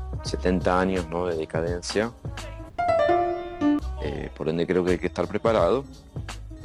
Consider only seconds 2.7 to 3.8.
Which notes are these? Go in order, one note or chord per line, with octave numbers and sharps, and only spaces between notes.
F5
E5
D5
F4
D4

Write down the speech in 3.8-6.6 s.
por ende creo que hay que estar preparado.